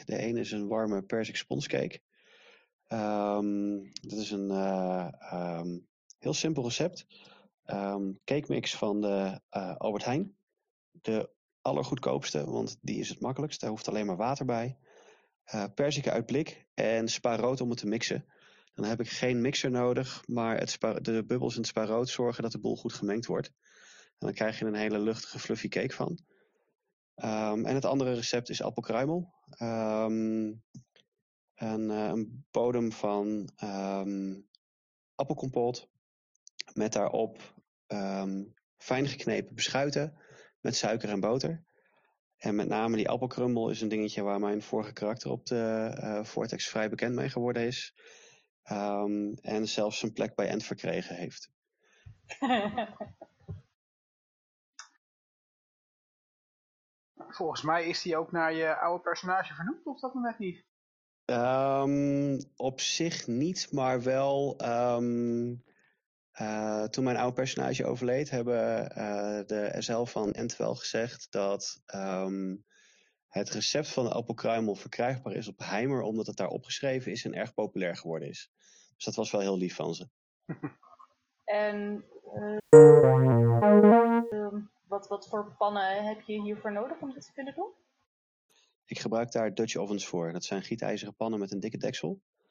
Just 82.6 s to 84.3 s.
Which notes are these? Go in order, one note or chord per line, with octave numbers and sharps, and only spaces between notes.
D3 A#4
C3
A#2
G#3
G#3
A#3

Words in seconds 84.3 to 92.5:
wat, wat voor pannen heb je hiervoor nodig om dit te kunnen doen? Ik gebruik daar Dutch ovens voor. Dat zijn gietijzeren pannen met een dikke deksel.